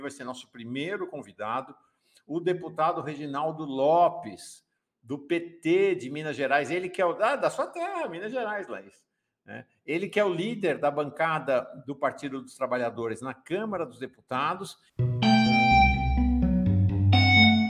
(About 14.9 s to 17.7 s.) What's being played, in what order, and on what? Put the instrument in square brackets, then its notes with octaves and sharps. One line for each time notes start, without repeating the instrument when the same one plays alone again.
[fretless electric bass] B2
[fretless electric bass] A3 [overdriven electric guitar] G5
[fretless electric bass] B2
C2
C2
B3
F#3
G2
G2
[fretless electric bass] C4 [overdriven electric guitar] F#5
[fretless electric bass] A3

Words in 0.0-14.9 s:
Vai ser nosso primeiro convidado, o deputado Reginaldo Lopes, do PT de Minas Gerais. Ele que é o ah, da sua terra, Minas Gerais, Laís. Né? Ele que é o líder da bancada do Partido dos Trabalhadores na Câmara dos Deputados